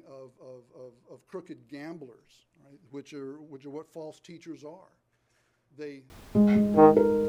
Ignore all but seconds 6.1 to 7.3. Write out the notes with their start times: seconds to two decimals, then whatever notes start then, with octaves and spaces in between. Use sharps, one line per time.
6.35 G#3
6.55 G#3
6.76 D#3 D#4
6.97 A#4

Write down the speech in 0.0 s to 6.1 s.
of, of, of, of crooked gamblers, right? which, are, which are what false teachers are. They,